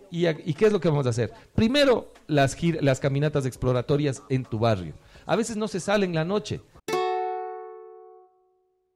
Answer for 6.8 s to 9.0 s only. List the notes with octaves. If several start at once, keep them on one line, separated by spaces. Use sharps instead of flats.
F#4 A4